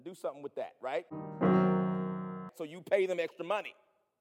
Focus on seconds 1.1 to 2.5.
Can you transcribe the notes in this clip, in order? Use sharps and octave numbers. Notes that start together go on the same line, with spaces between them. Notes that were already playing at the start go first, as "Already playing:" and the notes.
Already playing: G2 D#3 D#4
F#2 D#3 F#3 C4